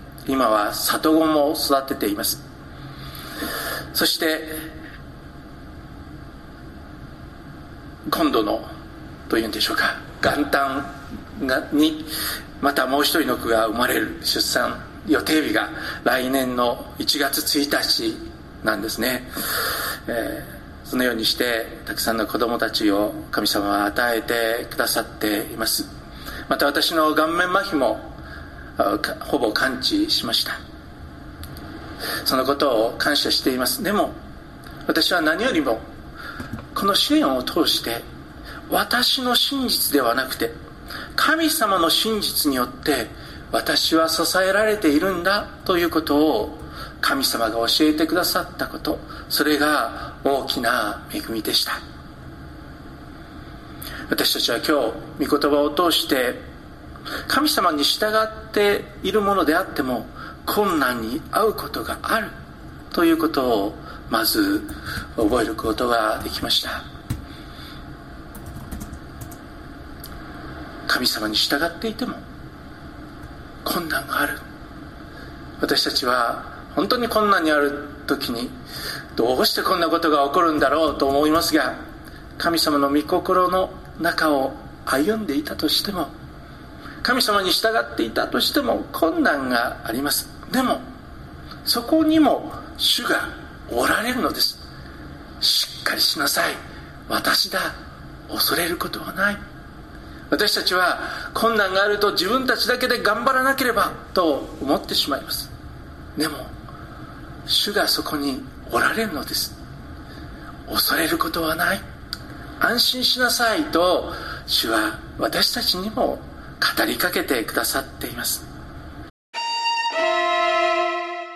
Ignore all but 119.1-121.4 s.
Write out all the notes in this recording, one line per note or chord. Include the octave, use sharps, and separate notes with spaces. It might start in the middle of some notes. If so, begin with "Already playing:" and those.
A#5
F4 E5